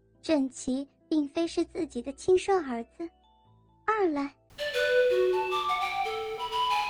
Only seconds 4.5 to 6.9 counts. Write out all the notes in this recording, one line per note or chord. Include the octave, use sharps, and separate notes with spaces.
D5
B4
F#4
A5
D6
F#5
G5
A4
B5
B5
G#5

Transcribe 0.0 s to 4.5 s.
郑琪并非是自己的亲生儿子；二来，